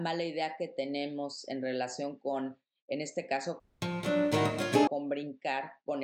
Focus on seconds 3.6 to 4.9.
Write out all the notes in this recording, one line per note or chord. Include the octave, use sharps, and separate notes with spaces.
F3
F3 F#3 D4
A2 D#3 D#4 E4 F#4
D#2
F4 C#5 F5
A3 D4 D#4 F#4 G#4 A4